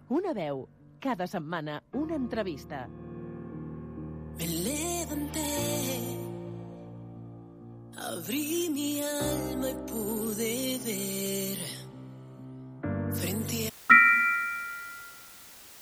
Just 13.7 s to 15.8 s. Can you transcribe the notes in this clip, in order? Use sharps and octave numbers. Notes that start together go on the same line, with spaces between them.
E6 F6 A#6 B6 D7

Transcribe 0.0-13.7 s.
una veu. Cada setmana, una entrevista. Levanté, abrí mi alma y pude ver frente